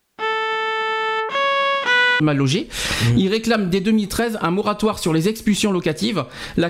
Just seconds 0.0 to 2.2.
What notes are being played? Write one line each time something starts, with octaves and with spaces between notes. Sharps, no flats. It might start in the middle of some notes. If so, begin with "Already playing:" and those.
A4
C#5
B4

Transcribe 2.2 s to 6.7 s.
mal logés. Il réclame dès 2013 un moratoire sur les expulsions locatives, la